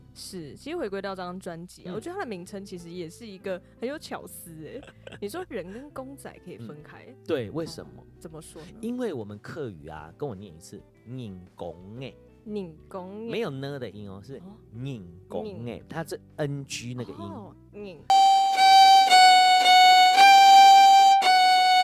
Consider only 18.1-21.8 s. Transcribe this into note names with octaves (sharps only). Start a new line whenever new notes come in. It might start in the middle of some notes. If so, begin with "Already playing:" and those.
Already playing: G5
G5
F#5
F#5
G5
F#5